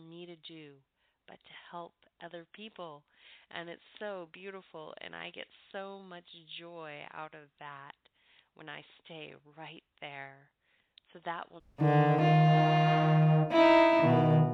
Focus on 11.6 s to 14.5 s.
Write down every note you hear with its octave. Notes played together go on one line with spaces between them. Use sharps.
D3 D#3
F4
D#4 E4
B2 D#3